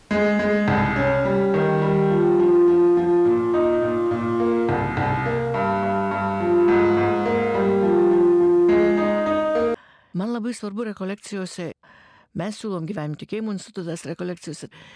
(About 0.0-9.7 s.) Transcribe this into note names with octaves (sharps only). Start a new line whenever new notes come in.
G#3
G#3
C2
C#4
G3
D#3
G3
F3
F3
F3
F3
A#2
D#4
A#2
A#2
A#3
C2
C2
A#3
G2
G2
G2
F3
G#2
G#2
A#3
G3
F3
F3
F3
G#3
D#4
D#4
A#3